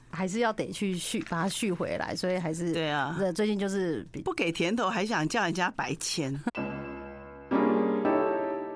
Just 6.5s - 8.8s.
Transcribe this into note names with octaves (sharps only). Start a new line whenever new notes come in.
C#2 E7
G3 A#3 C#4 D4 F4 G#4
D#4 E4 G4 A4 C#5